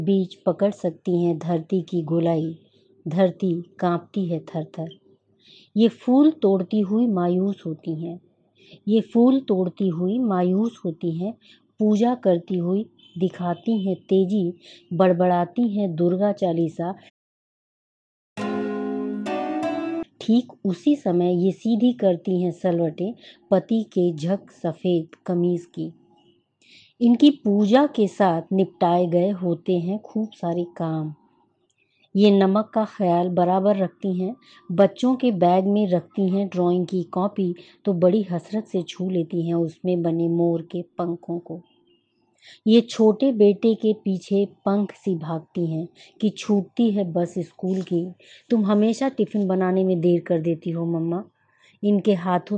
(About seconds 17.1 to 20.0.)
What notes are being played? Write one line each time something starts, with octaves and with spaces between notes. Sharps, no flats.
G#3 C4 F4
D4 D#4 F#4
E4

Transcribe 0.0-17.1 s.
बीच पकड़ सकती हैं धरती की गोलाई। धरती कांपती है थर थर ये फूल तोड़ती हुई मायूस होती हैं। ये फूल तोड़ती हुई मायूस होती हैं, पूजा करती हुई दिखाती हैं, तेज़ी बड़बड़ाती हैं, दुर्गा चालीसा